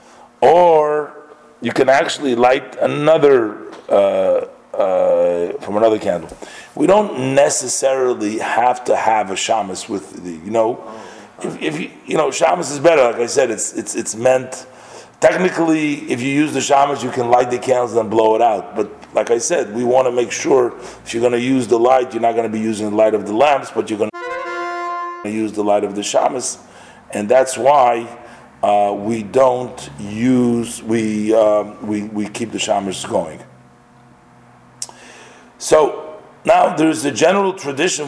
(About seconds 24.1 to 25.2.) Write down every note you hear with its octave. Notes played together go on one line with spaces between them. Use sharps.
F4
B4
C5
C#5
F4